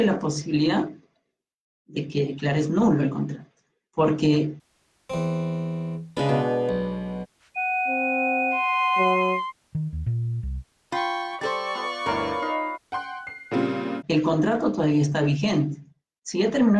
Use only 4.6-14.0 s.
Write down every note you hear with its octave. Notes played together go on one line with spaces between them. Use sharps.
E2 C4
C#3 G#3 D4 B4
B2
B1
F#5 D#7
C4
C6
F#3
D#3
D#2
A#2
C2
F4 G5 B5 C#6
G3 A4 C5 D5 C#6 A6
B3 F4
G1 D2 E4 A#4 B4 C#5 F5
D#4 D#5 F5 B5
F#5 G5 C6 F#6
C7
A#2 C#3 G3 C4 F4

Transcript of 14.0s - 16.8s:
el contrato todavía está vigente. Si ya terminó